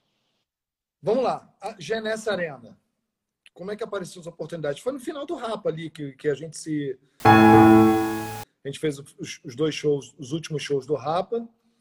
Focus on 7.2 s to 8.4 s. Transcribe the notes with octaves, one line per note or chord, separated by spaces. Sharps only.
A2 G#5
A2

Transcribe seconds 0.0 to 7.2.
Vamos lá, a Genesse Arena. Como é que apareceu essa oportunidade? Foi no final do Rapa ali que, que a gente se.